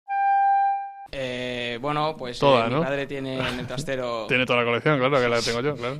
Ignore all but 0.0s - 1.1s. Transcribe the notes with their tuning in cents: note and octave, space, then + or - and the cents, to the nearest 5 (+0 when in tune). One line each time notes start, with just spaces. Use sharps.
G5 +20